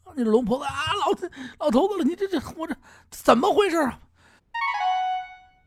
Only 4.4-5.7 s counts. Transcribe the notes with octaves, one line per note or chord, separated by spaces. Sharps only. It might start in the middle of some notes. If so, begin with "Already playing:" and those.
A#5
C#6
B5
G#5
F#5